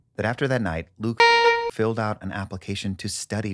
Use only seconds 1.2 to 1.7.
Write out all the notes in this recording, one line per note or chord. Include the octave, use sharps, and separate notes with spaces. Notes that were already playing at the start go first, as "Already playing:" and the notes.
Already playing: A#4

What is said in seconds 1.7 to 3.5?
filled out an application to study